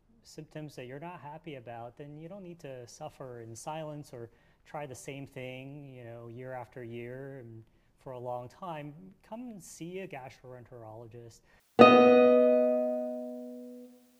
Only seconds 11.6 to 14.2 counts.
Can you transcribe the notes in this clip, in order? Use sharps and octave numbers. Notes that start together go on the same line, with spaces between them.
B3 D#5